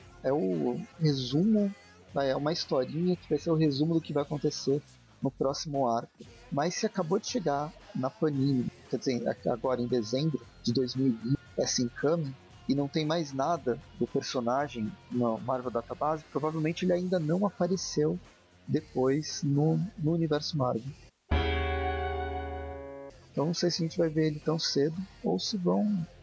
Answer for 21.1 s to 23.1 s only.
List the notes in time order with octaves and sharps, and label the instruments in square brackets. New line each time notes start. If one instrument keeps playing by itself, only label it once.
[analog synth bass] D#2 [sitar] C#3 E4 [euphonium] G4 [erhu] F#5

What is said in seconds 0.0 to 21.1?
é o resumo é uma historinha que vai ser o resumo do que vai acontecer no próximo arco. Mas se acabou de chegar na Panini, quer dizer, agora em dezembro de 2020, essa Incoming, e não tem mais nada do personagem no Marvel Database, provavelmente ele ainda não apareceu depois no, no universo Marvel.